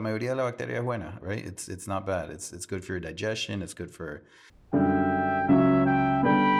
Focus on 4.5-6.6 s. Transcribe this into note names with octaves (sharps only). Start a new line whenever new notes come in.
F#2 D3 G3 E5 G5
C#2 C#3 F#3 C#5 E5
E5 G5
D3 G3 B3 G5 B5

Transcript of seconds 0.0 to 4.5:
mayoría de la bacteria es buena, right? It's, it's not bad. It's, it's good for your digestion. It's good for